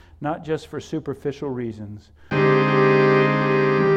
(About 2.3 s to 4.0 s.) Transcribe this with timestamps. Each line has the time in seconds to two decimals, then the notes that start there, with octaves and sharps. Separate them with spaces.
2.31 D3 G#3 C4 D#4 G4
2.68 G4
3.41 G4
3.79 D#3 G3